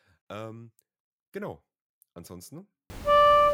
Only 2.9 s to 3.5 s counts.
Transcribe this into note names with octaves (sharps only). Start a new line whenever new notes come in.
D5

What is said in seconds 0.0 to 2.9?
Ähm, genau. Ansonsten,